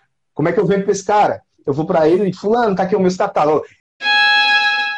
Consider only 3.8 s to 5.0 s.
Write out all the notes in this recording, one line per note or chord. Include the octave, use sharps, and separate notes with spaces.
G#5 E6